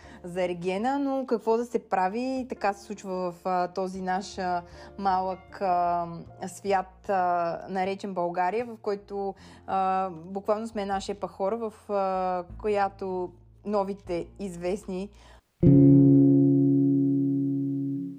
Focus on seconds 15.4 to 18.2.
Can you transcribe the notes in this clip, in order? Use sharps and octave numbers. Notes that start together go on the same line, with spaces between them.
C#3 F3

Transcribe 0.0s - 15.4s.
за Ергена, но какво да се прави, така се случва в а, този наш а, малък а, свят, а, наречен България, в който а, буквално сме една шепа хора, в а, която новите известни